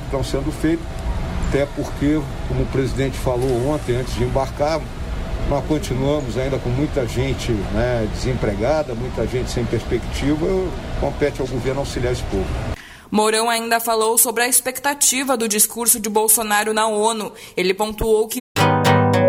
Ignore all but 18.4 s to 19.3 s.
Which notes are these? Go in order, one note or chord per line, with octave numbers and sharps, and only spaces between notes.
G#2 D#3 G3 B3 D#4
G#2 D#3 G3 B3 D#4
F#3